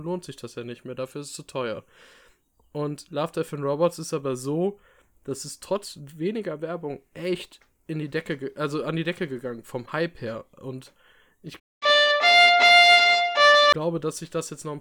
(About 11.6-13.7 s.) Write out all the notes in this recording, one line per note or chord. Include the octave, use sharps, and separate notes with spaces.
D5
F5
F5
D5